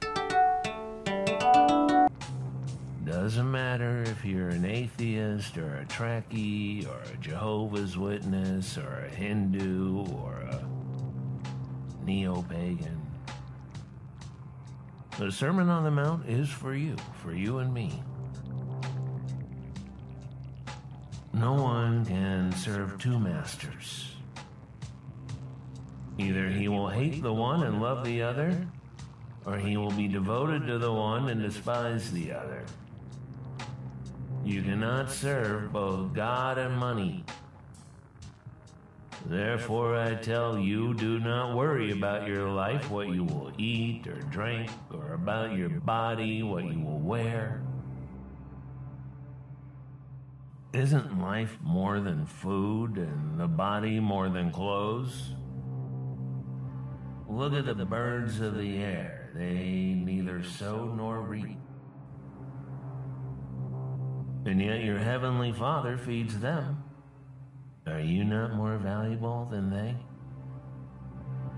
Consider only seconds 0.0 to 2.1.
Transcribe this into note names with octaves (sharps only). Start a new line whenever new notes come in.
A4
G4
F#4
A3
G3
A3
B3
D4
E4
F#4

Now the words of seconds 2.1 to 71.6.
Doesn't matter if you're an atheist or a Trekkie or a Jehovah's Witness or a Hindu or a neo pagan. The Sermon on the Mount is for you, for you and me. No one can serve two masters. Either he will hate the one and love the other, or he will be devoted to the one and despise the other. You cannot serve both God and money. Therefore, I tell you, do not worry about your life, what you will eat or drink, or about your body, what you will wear. Isn't life more than food and the body more than clothes? Look at the birds of the air. They neither sow nor reap. And yet your heavenly Father feeds them. Are you not more valuable than they?